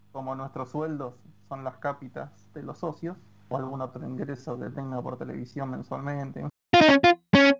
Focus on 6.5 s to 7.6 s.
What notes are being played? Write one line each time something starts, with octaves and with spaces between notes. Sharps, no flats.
F4
D#4
C#4
F4
C#4